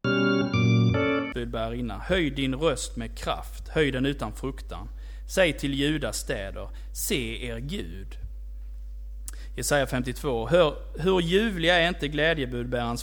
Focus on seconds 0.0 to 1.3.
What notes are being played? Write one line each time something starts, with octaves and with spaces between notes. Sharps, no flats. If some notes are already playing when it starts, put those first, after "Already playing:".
B2 G3 C#4 F6
F#2 A#2 D6
C#4 A4 D5